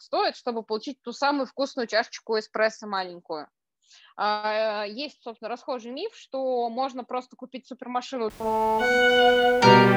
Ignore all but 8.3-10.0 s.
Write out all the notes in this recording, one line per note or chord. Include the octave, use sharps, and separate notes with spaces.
A3
B3 F#5
B2 G3 B3 G4 A#4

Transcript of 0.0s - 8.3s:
стоит, чтобы получить ту самую вкусную чашечку эспрессо маленькую. А, есть, собственно, расхожий миф, что можно просто купить супермашину